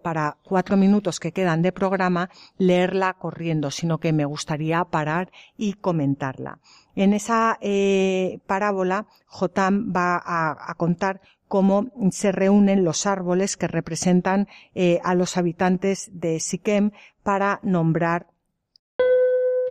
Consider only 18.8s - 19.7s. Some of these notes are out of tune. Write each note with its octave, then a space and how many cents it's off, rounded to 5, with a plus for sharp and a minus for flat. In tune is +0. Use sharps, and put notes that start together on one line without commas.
B4 +40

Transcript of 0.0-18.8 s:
para cuatro minutos que quedan de programa leerla corriendo, sino que me gustaría parar y comentarla. En esa eh, parábola, Jotam va a, contar cómo se reúnen los árboles que representan eh, a los habitantes de Siquem para nombrar